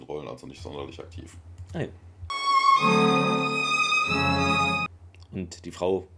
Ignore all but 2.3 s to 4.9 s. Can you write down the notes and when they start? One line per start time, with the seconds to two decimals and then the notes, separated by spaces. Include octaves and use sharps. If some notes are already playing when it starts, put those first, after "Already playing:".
Already playing: C#6
2.78 D3 F#3 A3 C4 D#6
3.42 D#6
4.06 F2 C#3 E3 G#3 C#4 E6
4.38 D#6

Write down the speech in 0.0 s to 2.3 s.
Rollen, also nicht sonderlich aktiv. Ah